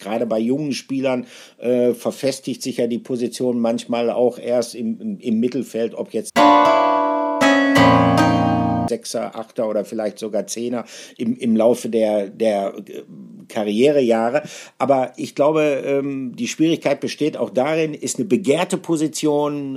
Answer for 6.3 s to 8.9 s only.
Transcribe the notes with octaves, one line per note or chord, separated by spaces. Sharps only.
D4 F4 F#4 B4 C#5
E4
C#4 D#5 E5 F#5 G#5
F2 A#2 C#5 B5 C6
D#4 G5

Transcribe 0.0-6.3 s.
Gerade bei jungen Spielern äh, verfestigt sich ja die Position manchmal auch erst im, im, im Mittelfeld, ob jetzt